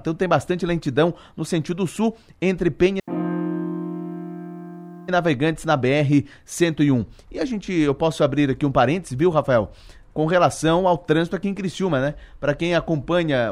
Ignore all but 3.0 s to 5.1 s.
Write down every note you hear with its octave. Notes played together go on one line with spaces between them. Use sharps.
F3 C4 D#4